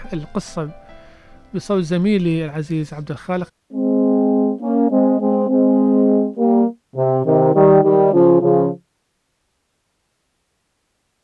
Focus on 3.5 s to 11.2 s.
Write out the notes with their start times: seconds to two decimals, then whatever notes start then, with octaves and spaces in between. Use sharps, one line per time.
3.73 G#3 C4
4.60 A#3 C#4
4.90 G#3 C4
5.19 G#3 C4
5.48 G#3 C4
6.36 G3 A#3
6.95 C3
7.24 C3 D#3
7.54 D#3 G3
7.83 D#3 G3
8.12 C#3 F3
8.41 C#3 F3